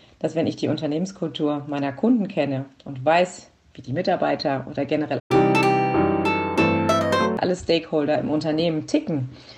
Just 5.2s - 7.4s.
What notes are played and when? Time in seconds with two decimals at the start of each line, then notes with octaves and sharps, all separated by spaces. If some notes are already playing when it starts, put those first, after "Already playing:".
5.30 C3 E3 G3 D#4 G4
5.55 A4
5.63 G4
5.94 F#2 E3 G3 D#4
6.25 A4
6.56 G2 E3 A3 C4 A4
6.89 E5
7.01 D#5
7.12 C5
7.20 F#3 A3